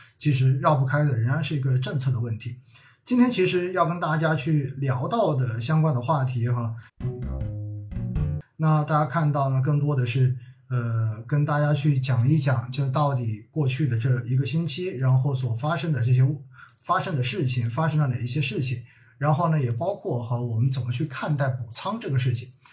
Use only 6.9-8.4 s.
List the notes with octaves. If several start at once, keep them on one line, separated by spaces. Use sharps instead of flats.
B2 B3
C2
G#2
A#2 F#3
F2 D3